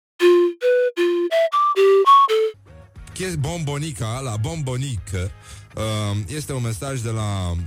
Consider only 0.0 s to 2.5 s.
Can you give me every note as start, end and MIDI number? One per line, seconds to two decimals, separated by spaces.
0.21 0.46 65
0.62 0.88 71
0.97 1.26 65
1.31 1.46 76
1.52 1.72 86
1.76 2.04 67
2.06 2.25 85
2.29 2.45 69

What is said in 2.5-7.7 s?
uh, bombonica, la bombonică, Uh, este un mesaj de la